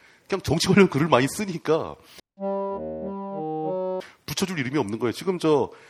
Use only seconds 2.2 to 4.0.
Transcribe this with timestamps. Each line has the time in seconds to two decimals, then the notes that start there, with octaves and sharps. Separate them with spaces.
2.40 G3
2.71 D#2
3.01 G3
3.32 D#3
3.63 F#3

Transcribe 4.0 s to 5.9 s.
붙여줄 이름이 없는 거예요. 지금 저